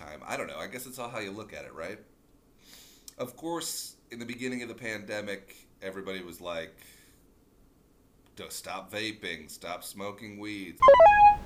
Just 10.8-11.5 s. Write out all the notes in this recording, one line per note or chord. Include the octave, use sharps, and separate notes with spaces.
C6
C#5
B5
E5
G#5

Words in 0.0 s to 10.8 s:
time. I don't know. I guess it's all how you look at it, right? Of course, in the beginning of the pandemic, everybody was like, stop vaping, stop smoking weed,